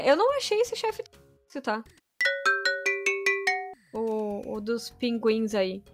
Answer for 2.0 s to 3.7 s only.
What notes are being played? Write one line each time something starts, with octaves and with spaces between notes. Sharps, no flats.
B6
C#5 F#6 A#6
G4 E6 G6
C#5 F#6 A#6
G4 B6 D7
G4 C#7 E7
G4 B6 D7
F#5 A#6 C#7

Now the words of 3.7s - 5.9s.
O, o dos pinguins aí.